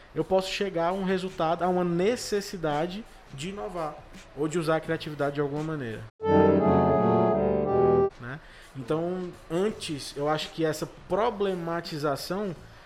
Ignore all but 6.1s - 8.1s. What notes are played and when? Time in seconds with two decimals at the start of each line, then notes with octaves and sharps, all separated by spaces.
6.22 F#2 D#3 G3 A4
6.57 F2 C#3 F#3 A3 G#4
6.93 A#2 F#3 A3
7.28 D2 D3 G3
7.64 E2 B2 G#3 G4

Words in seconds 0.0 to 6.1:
eu posso chegar a um resultado, a uma necessidade de inovar ou de usar a criatividade de alguma maneira.